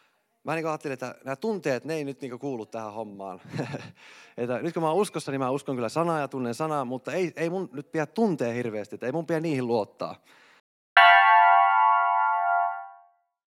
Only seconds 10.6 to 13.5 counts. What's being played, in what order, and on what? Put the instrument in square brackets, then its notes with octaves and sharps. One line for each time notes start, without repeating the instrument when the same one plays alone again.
[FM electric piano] F5 G5 A5 B5 C#6 F6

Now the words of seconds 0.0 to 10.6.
mä niin ajattelin, että nämä tunteet, ne ei nyt niin kuulu tähän hommaan. että nyt kun mä oon uskossa, niin mä uskon kyllä sanaa ja tunnen sanaa, mutta ei, ei mun nyt pidä tuntea hirveästi, että ei mun pidä niihin luottaa.